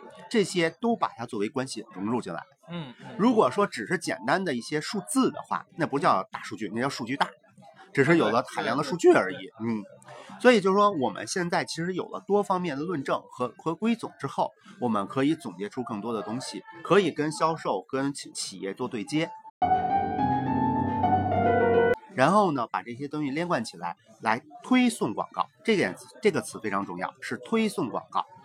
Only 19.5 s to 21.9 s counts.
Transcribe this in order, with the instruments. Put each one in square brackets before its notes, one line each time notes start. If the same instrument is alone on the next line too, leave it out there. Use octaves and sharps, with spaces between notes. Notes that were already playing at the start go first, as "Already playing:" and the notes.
[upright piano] F1 F#5
F1 G5
C3 G#5
F#1 A5
G2 A5
G1 F#5
A#3 F5
B4
F#3 A#4
B4